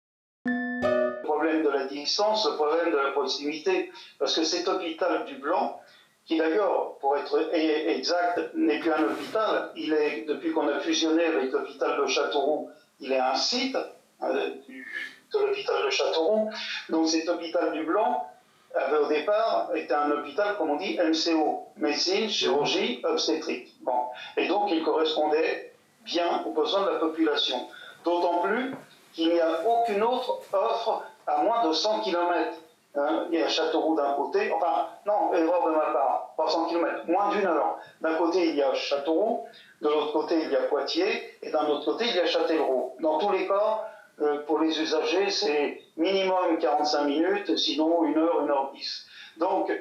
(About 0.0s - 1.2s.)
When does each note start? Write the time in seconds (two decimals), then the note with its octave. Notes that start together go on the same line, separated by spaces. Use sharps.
0.46 B3 A6
0.82 F#4 D5 D#5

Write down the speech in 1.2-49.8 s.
problème de la distance, le problème de la proximité. Parce que cet hôpital du Blanc, qui d'ailleurs, pour être exact, n'est plus un hôpital, il est, depuis qu'on a fusionné avec l'hôpital de Châteauroux, il est un site euh, de l'hôpital de Châteauroux. Donc cet hôpital du Blanc, avait au départ était un hôpital, comme on dit, MCO, médecine, chirurgie, obstétrique. Et donc il correspondait bien aux besoins de la population. D'autant plus qu'il n'y a aucune autre offre à moins de 100 km. Hein, il y a Châteauroux d'un côté, enfin, non, erreur de ma part, 300 km, moins d'une heure. D'un côté, il y a Châteauroux, de l'autre côté, il y a Poitiers, et d'un autre côté, il y a Châtellerault. Dans tous les cas, euh, pour les usagers, c'est minimum 45 minutes, sinon une heure, une heure dix. Donc,